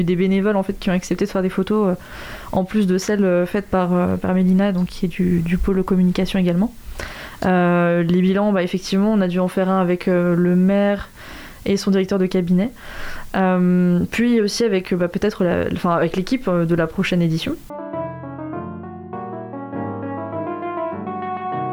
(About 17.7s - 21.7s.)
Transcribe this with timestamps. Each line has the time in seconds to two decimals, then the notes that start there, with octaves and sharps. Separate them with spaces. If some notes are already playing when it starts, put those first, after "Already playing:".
Already playing: G3 D4
17.79 E4
17.93 F2 C3 D#3 E4
18.23 C#4
18.39 D#4
18.53 F#2 D3 F3 A3 F4
18.83 F#4
19.13 A#2 G3 A#3 F#4
19.33 E4
19.53 C#4
19.73 G#2 D#3 G3 A#3 C#4
19.88 C4
20.03 C#4
20.18 E4
20.32 G2 D#3 G#3 E4
20.47 F4
20.62 F4
20.77 E4
20.92 G2 D3 F#3 A3 F#4
21.07 F#4
21.22 F#4
21.37 F#4
21.52 C3 D#3 G3 A#3 F#4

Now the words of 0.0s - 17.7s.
des bénévoles en fait qui ont accepté de faire des photos en plus de celles faites par, par Mélina, donc qui est du, du pôle communication également. Les bilans, bah, effectivement, on a dû en faire un avec le maire et son directeur de cabinet, Euh, puis aussi avec bah, peut-être la- enfin avec l'équipe euh, de la prochaine édition.